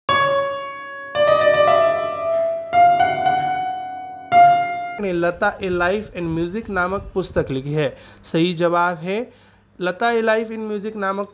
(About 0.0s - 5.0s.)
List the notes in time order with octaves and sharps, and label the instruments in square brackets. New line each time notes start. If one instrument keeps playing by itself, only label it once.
[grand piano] C#5
D5
D#5
D5
D5
E5
F5
F#5
F#5
F5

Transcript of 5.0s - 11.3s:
ने Lata a life and music नामक पुस्तक लिखी है? सही जवाब है, Lata a life in music नामक